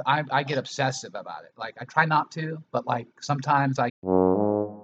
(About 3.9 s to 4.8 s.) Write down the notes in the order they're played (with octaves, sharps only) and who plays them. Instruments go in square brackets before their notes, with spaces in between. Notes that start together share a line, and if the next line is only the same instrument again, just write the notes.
[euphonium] F#2
G#2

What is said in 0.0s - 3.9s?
I'm I get obsessive about it. Like I try not to, but like sometimes I